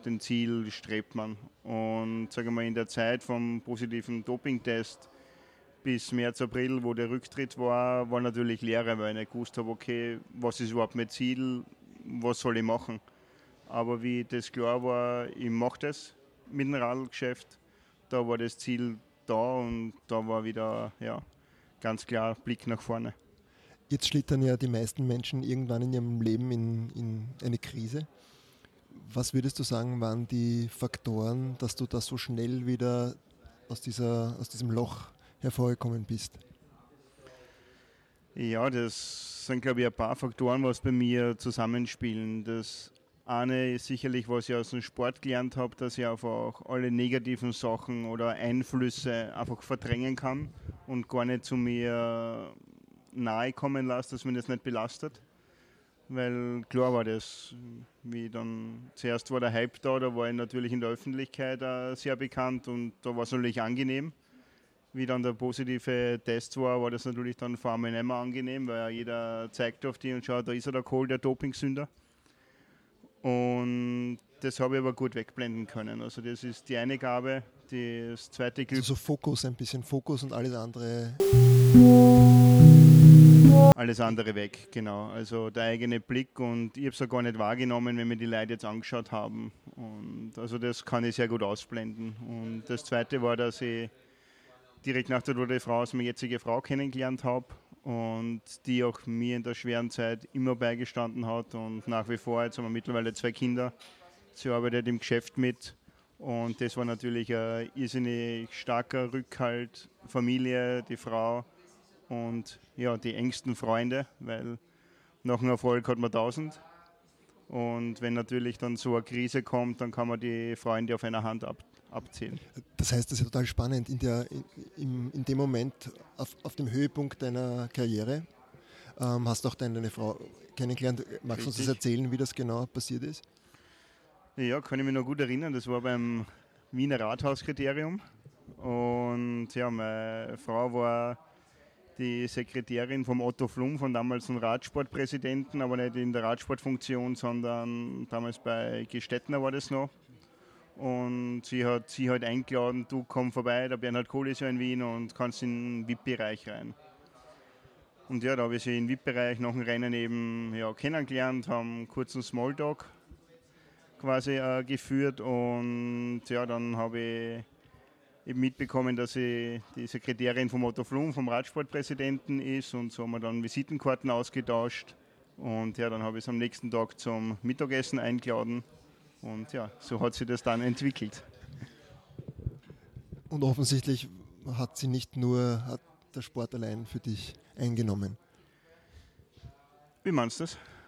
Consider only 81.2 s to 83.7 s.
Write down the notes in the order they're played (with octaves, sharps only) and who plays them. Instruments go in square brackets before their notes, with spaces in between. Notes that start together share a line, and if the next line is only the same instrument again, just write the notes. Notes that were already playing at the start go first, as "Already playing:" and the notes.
Already playing: [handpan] G4
B2
B3
B2
D#3
D#3
C#4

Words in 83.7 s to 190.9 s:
Alles andere weg, genau. Also der eigene Blick und ich habe es ja gar nicht wahrgenommen, wenn mir die Leute jetzt angeschaut haben. Und also das kann ich sehr gut ausblenden. Und das zweite war, dass ich direkt nach der Tour der Frau als meine jetzige Frau kennengelernt habe und die auch mir in der schweren Zeit immer beigestanden hat und nach wie vor, jetzt haben wir mittlerweile zwei Kinder, Sie arbeitet im Geschäft mit und das war natürlich ein irrsinnig starker Rückhalt. Familie, die Frau und ja, die engsten Freunde, weil nach einem Erfolg hat man tausend. Und wenn natürlich dann so eine Krise kommt, dann kann man die Freunde auf einer Hand ab, abzählen. Das heißt, das ist total spannend. In, der, in, in dem Moment, auf, auf dem Höhepunkt deiner Karriere, ähm, hast du auch deine Frau kennengelernt. Magst du uns das erzählen, wie das genau passiert ist? Ja, kann ich mich noch gut erinnern. Das war beim Wiener Rathauskriterium. Und ja, meine Frau war die Sekretärin vom Otto Flum, von damals einem Radsportpräsidenten, aber nicht in der Radsportfunktion, sondern damals bei Gestettner war das noch. Und sie hat sie halt eingeladen, du komm vorbei, der Bernhard Kohl ist ja in Wien und kannst in den VIP-Bereich rein. Und ja, da habe ich sie im VIP-Bereich nach dem Rennen eben ja, kennengelernt, haben einen kurzen Smalltalk quasi äh, geführt und ja, dann habe ich eben mitbekommen, dass sie die Sekretärin vom Otto Flum, vom Radsportpräsidenten ist und so haben wir dann Visitenkarten ausgetauscht und ja, dann habe ich es am nächsten Tag zum Mittagessen eingeladen und ja, so hat sich das dann entwickelt. Und offensichtlich hat sie nicht nur hat der Sport allein für dich eingenommen. Wie meinst du das?